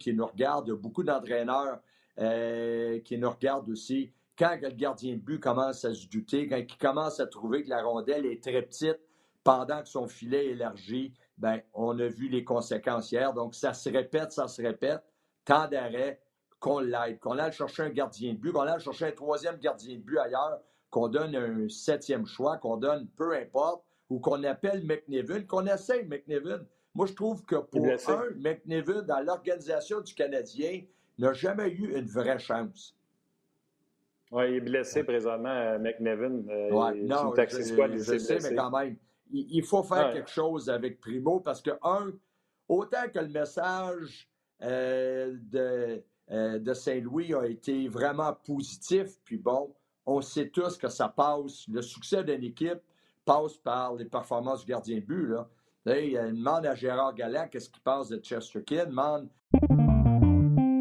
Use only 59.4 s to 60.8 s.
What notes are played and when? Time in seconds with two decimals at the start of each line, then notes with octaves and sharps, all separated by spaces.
59.53 D#2 C4
59.63 D4
59.70 D3 C4
59.79 A#3
59.88 C2 A3
60.05 A#2 A#3
60.22 F2 D4
60.40 D3
60.57 C4